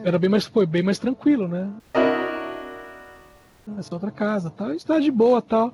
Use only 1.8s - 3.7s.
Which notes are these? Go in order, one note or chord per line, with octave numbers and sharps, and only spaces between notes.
D4 E4 F#4 A#4 D#5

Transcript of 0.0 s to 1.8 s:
era bem mais, foi bem mais tranquilo, né?